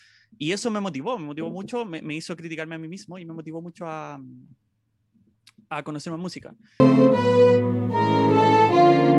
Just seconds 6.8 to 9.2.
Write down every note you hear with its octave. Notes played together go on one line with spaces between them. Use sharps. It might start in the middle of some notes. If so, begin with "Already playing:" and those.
Already playing: C#3 F3 A3 C4 C5
A2 F#3 B3 B4
A2 E3 G#3 C#4 A#4
A4
D3 F3 A#3 C#4 F4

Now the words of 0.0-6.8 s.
Y eso me motivó, me motivó mucho, me, me hizo criticarme a mí mismo y me motivó mucho a, a conocer más música.